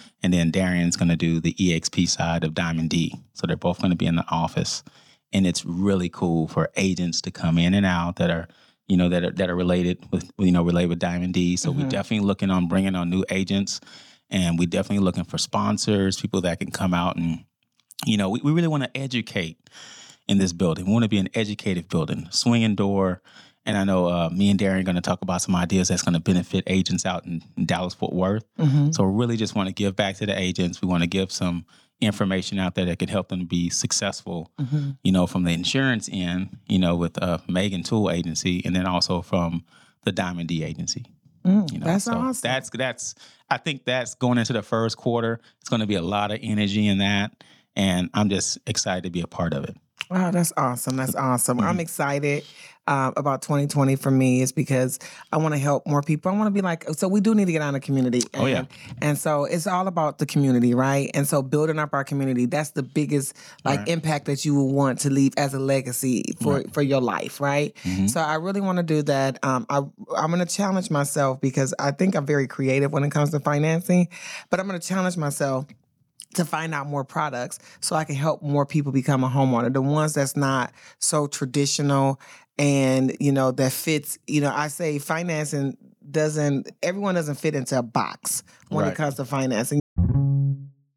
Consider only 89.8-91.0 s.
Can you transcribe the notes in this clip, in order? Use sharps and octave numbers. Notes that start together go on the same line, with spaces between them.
F2
A2
B2
C#3